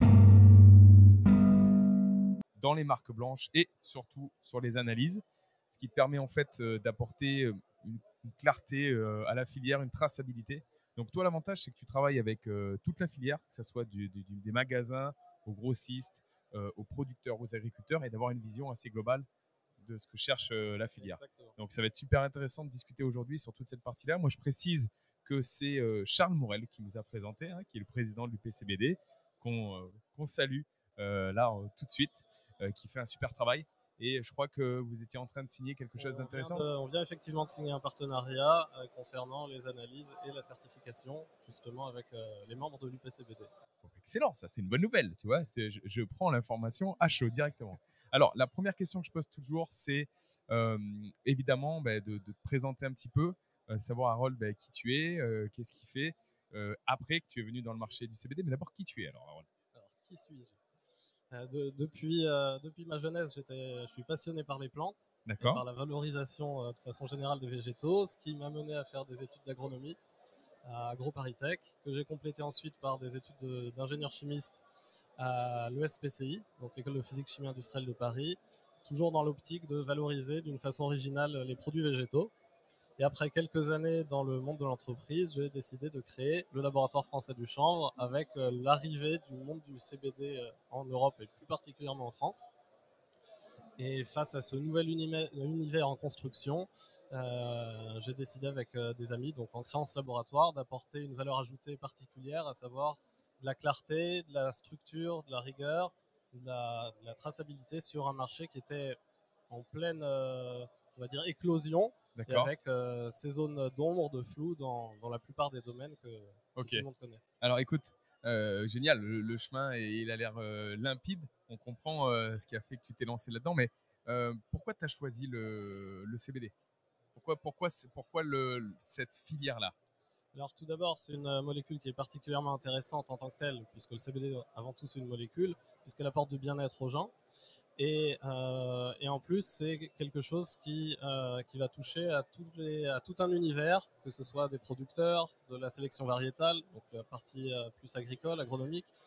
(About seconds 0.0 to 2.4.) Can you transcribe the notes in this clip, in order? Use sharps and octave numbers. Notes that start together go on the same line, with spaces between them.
G2 A3 A#3
G3 B3